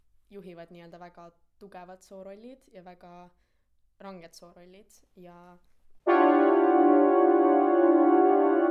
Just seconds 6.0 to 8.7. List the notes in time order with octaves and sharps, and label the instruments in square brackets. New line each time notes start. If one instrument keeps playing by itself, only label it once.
[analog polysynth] D4 E4 F4 G4 C#5 F#5